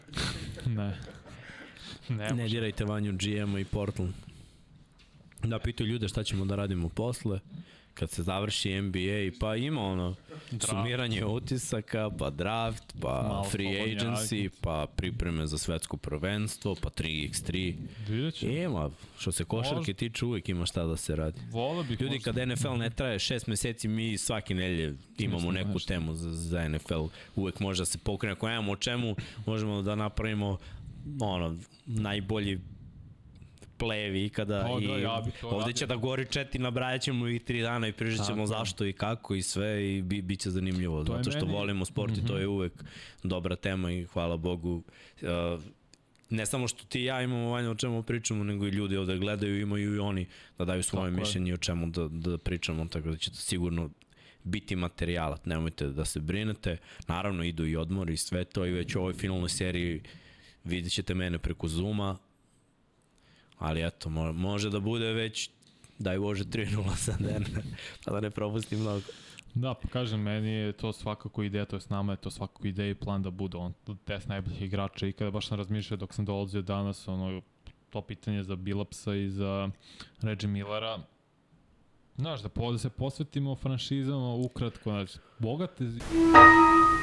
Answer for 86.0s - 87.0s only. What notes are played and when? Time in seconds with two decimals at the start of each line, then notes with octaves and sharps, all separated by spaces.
86.10 E4
86.34 A#5 D#6 A#6